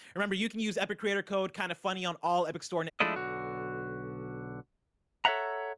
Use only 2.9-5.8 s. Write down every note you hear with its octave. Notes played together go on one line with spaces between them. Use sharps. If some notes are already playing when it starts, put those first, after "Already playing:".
F3 G#3 A3 D4 E4 D#5
B1 D3 F#4
A4 C#5 D#5 E5 F#5 A#5